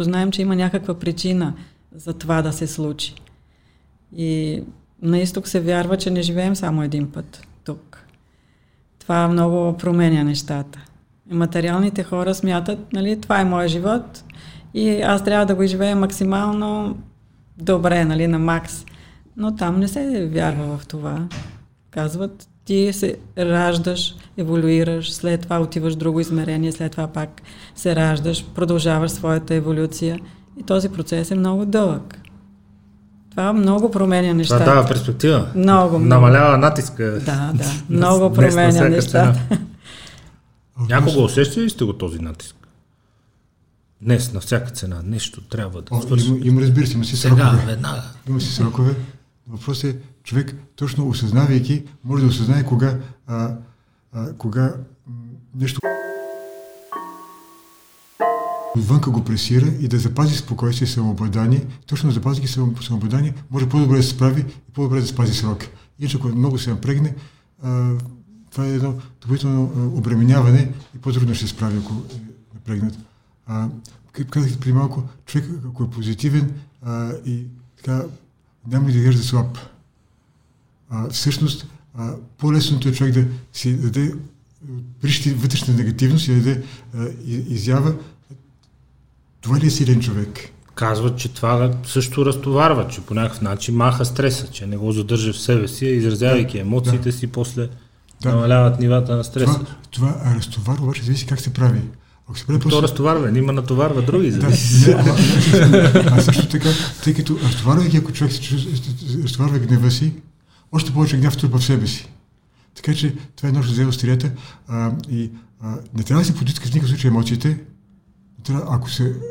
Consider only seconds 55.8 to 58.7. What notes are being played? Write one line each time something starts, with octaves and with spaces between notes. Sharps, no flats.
E4 F4 G4 C#5 E5
E4 C#6
D#4 E4 A#4 E5 F5 C6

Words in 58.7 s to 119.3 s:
отвънка го пресира и да запази спокойствие и самообладание. Точно запази самообладание, може по-добре да се справи и по-добре да спази срок. Иначе, ако много се напрегне, това е едно допълнително обременяване и по-трудно ще се справи, ако е напрегнат. А, казах преди малко, човек, ако е позитивен а, и така, няма да изглежда слаб. А, всъщност, а, по-лесното е човек да си даде прищи вътрешна негативност и да даде а, изява. Това ли е силен човек? Казват, че това също разтоварва, че по някакъв начин маха стреса, че не го задържа в себе си, изразявайки емоциите да. си, после да. намаляват нивата на стреса. Това, това разтоварва, обаче зависи как се прави. Ако се прави просто... То разтоварва, има натоварва други. Да, не, а, а, също така, тъй като разтоварвайки, ако човек се разтоварва гнева си, още повече гняв трупа в себе си. Така че това е едно за острията. А, и а, не трябва да се потиска в никакъв случай емоциите. Трябва, ако, се,